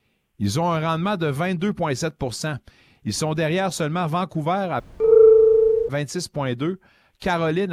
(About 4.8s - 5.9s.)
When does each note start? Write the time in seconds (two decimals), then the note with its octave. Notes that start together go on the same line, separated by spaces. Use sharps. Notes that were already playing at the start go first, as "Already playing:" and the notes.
5.00 A4 A#4